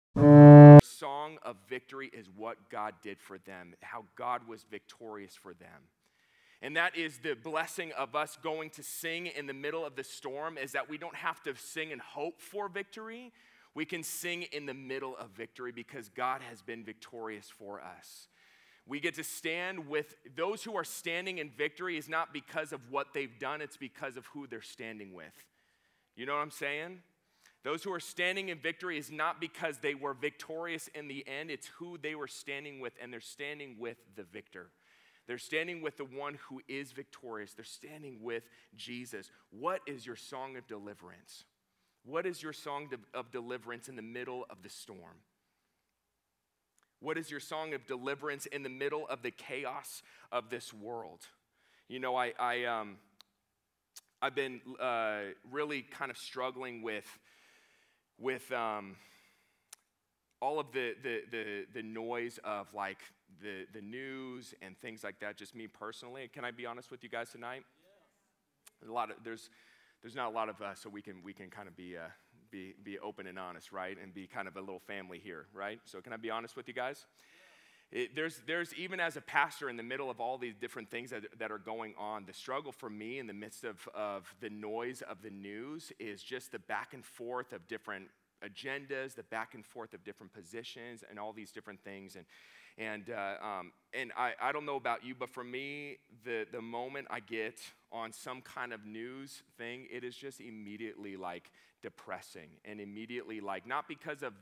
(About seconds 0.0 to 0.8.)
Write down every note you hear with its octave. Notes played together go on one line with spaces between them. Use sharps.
D3